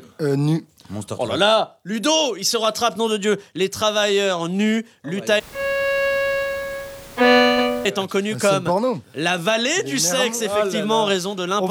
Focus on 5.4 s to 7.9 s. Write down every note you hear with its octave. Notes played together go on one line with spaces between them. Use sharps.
C#5
B3 D5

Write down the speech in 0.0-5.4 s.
Euh, nu. Monster Oh là là Ludo Il se rattrape, nom de Dieu Les travailleurs nus, l'Utah